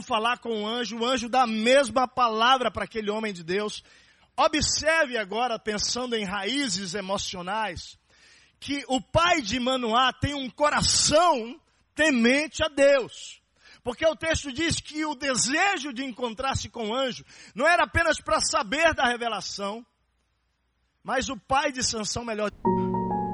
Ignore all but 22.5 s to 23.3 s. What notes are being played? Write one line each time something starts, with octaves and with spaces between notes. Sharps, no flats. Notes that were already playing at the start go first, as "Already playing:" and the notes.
A#2 F#3 A#5
A#5
G#5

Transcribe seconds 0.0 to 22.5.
falar com o anjo. O anjo dá a mesma palavra para aquele homem de Deus. Observe agora, pensando em raízes emocionais, que o pai de Manoá tem um coração temente a Deus. Porque o texto diz que o desejo de encontrar-se com o anjo não era apenas para saber da revelação, mas o pai de Sansão, melhor